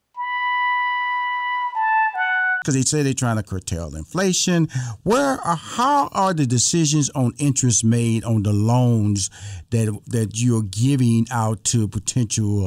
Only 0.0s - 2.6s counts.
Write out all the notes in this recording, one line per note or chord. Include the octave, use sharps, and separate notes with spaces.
B5
A5
F#5